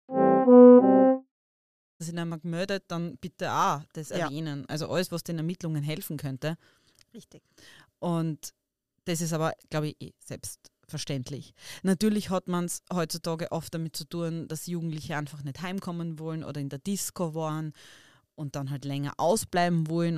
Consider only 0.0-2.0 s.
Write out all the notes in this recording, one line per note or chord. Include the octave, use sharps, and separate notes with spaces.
A2 E3 G3 C4
B3
B2 G3 C4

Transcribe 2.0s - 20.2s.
er sich mehr gemeldet, dann bitte auch das Ja. erwähnen. Also alles, was den Ermittlungen helfen könnte. Richtig. Und das ist aber, glaube ich, eh selbstverständlich. Natürlich hat man es heutzutage oft damit zu tun, dass Jugendliche einfach nicht heimkommen wollen oder in der Disco waren und dann halt länger ausbleiben wollen